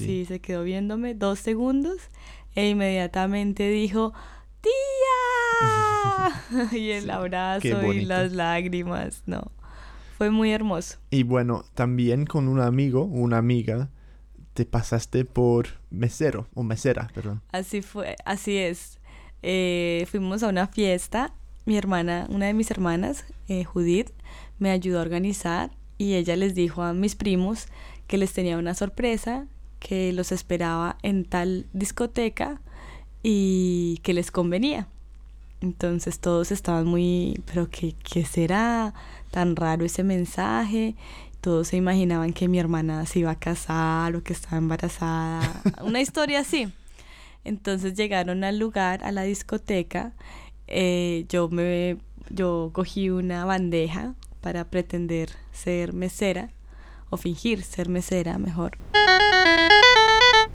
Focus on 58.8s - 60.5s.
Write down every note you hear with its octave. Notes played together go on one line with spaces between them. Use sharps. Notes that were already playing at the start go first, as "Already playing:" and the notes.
G#4
F#4
G#4
F#4
E4
E4
G#4
B4
A4
A4
B4
A4